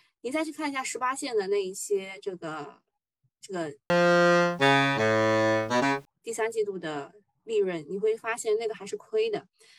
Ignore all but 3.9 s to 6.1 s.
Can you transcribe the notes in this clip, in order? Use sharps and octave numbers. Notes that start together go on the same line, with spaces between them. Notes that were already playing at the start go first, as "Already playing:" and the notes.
Already playing: F3
C#3
A2
B2
C#3